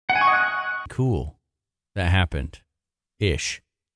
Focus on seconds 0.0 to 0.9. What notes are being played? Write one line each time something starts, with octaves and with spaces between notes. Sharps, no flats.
F#5
G#5
C#6
D#5
F#6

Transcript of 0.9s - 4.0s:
cool that happened ish,